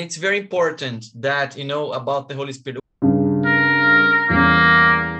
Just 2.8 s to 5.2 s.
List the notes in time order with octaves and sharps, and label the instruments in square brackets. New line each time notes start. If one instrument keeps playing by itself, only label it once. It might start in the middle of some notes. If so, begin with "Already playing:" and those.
[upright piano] G2 C#3
[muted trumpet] A#4
[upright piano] E2 G3 C#4 [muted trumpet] A#3